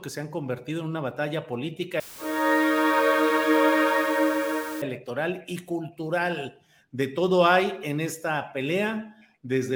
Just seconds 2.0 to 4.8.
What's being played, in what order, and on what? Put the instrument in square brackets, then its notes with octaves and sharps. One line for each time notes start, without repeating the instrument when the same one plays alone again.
[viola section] D#4 A#4 C#5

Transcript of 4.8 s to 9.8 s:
electoral y cultural. De todo hay en esta pelea. Desde